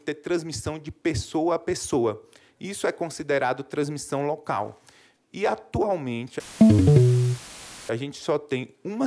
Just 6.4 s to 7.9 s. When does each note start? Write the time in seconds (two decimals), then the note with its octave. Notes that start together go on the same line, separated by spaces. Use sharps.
6.61 A3
6.70 G#2
6.78 F#2
6.87 D3
6.96 B2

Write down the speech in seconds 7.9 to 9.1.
a gente só tem uma